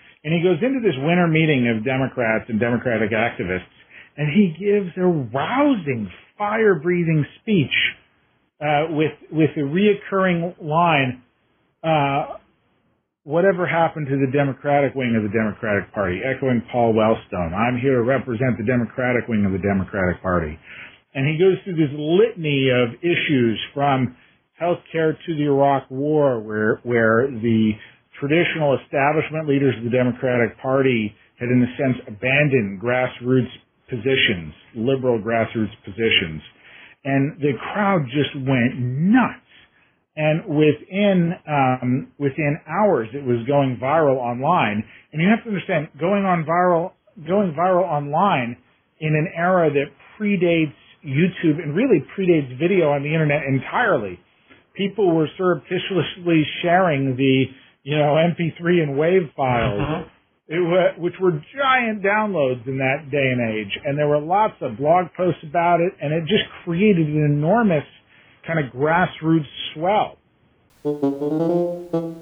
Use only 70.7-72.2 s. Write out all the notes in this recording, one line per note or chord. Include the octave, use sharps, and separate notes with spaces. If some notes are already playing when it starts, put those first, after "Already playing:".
D3
C#3
D3
D#3
E3
F3
E3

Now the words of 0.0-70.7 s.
And he goes into this winter meeting of Democrats and Democratic activists, and he gives a rousing, fire-breathing speech uh, with with the reoccurring line, uh, whatever happened to the Democratic wing of the Democratic Party, echoing Paul Wellstone. I'm here to represent the Democratic wing of the Democratic Party. And he goes through this litany of issues from health care to the Iraq War, where where the traditional establishment leaders of the Democratic Party had in a sense abandoned grassroots positions, liberal grassroots positions and the crowd just went nuts. and within um, within hours it was going viral online. And you have to understand, going on viral, going viral online in an era that predates YouTube and really predates video on the internet entirely. People were surreptitiously sharing the you know MP3 and WAV files. Uh-huh. Was, which were giant downloads in that day and age, and there were lots of blog posts about it, and it just created an enormous kind of grassroots swell.